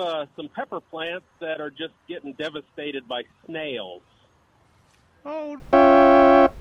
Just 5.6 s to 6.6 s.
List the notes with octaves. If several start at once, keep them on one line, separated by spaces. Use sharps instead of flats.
C#4 F4 C#5 E5 G5